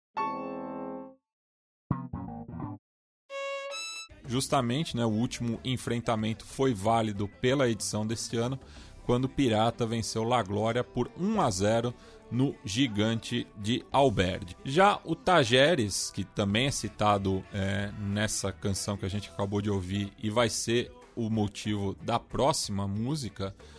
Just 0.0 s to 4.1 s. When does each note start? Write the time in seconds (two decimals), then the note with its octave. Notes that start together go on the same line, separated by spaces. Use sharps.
0.17 E2 G#3 C4 A5 C#6
1.90 C3 F3 B3
2.13 F2 A#2 F#3 C#4
2.27 G#1 A#3
2.48 E2 A#2
2.62 G#2 B2 D4
3.31 C#5
3.72 E6